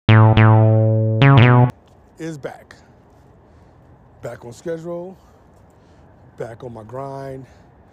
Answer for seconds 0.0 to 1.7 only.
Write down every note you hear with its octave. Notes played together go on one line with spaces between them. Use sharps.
A2
A2
C#3
A2
B2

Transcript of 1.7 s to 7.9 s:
is back. Back on schedule, back on my grind,